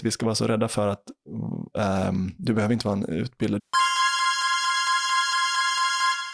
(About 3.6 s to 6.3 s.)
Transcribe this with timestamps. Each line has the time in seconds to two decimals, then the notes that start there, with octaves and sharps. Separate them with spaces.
3.73 C6 F6 G#6